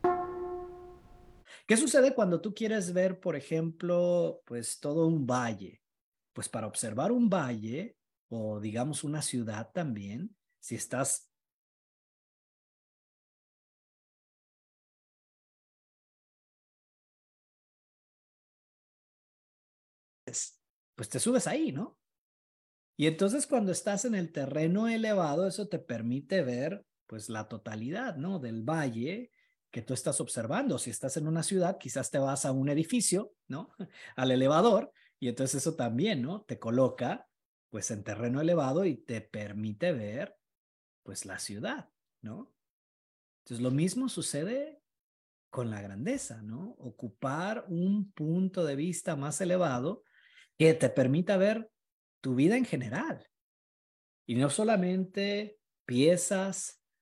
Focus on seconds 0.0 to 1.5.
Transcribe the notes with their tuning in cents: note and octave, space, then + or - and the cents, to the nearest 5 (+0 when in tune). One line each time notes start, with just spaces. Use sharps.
F4 +40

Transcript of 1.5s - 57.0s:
¿Qué sucede cuando tú quieres ver, por ejemplo, pues todo un valle? Pues para observar un valle o digamos una ciudad también, si estás pues te subes ahí, ¿no? Y entonces cuando estás en el terreno elevado, eso te permite ver pues la totalidad, ¿no? Del valle que tú estás observando. Si estás en una ciudad, quizás te vas a un edificio, ¿no? Al elevador y entonces eso también, ¿no? Te coloca pues en terreno elevado y te permite ver pues la ciudad, ¿no? Entonces lo mismo sucede con la grandeza, ¿no? Ocupar un punto de vista más elevado que te permita ver tu vida en general, Y no solamente piezas,